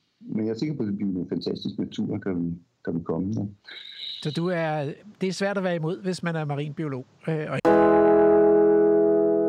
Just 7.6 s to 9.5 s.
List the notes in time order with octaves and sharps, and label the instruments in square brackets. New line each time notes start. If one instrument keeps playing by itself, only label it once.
[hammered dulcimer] E3 G#3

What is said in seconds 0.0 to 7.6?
men jeg er sikker på, at det bliver en fantastisk natur, der vil, der vil komme. Ja. Så du er, det er svært at være imod, hvis man er marinbiolog øh, og